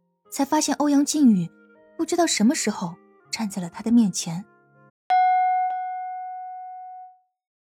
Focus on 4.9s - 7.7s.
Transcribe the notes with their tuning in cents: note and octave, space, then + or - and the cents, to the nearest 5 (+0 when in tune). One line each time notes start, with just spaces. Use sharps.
F#5 -5
F#5 -5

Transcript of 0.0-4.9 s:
才发现欧阳靖宇。不知道什么时候站在了他的面前，